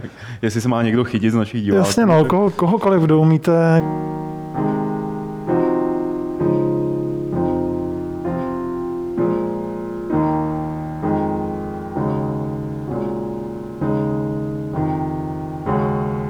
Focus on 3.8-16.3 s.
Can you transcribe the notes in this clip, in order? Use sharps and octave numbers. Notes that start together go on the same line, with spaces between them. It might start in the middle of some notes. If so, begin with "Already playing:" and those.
Already playing: D#3 F#3 A#3
C3 D#3 G#3
C3 F3 C4 D#4 F#4
C#3 F3 G#3 D#4
F2 C3 F3 C4 D#4
C3 F3 C4 F4
A#2 F3 G#3
D#2 D#3 A#3 D#4
F2 D#3 G#3 D#4
D#2 C#3 G#3 D#4 F#4
A#2 G#3 C#4 F#4
D#2 C#3 G#3 D#4
F2 C3 D#3
D#2 C#3 G#3 C#4 F#4